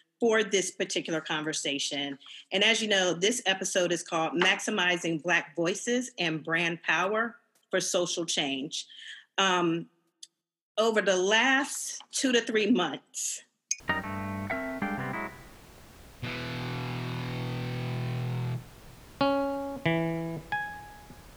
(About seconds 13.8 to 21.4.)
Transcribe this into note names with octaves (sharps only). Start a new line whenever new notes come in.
F#2 G3 D#4 A#4 D#5 A#5
G2 A3
A3 C4 A#4 E5 F#5
G3 G#3 D4 A4 F5 G5
C3 G3 B3 C4
F#3 G#3 E4
B2 E3
C#4
E3
G#5